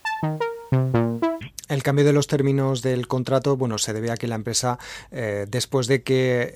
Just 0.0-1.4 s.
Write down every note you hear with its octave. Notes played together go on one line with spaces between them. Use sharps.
A5
D#3
A#4
C3
A#2
E4